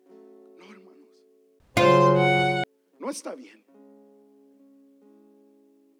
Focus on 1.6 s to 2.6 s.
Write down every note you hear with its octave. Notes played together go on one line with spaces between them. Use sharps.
C#3 F#3 F4 C5 C6
F#5